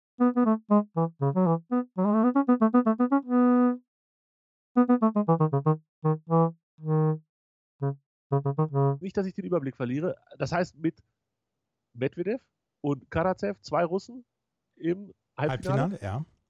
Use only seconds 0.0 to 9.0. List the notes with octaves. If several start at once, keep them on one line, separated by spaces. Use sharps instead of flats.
B3
B3
A3
G#3
E3
C#3
F#3
E3
B3
F#3
G#3
A3
B3
C#4
B3
A3
B3
A3
B3
C#4
B3
B3
B3
A3
G#3
E3
D#3
C#3
D#3
D#3
E3
D#3
C#3
C#3
C#3
D#3
C#3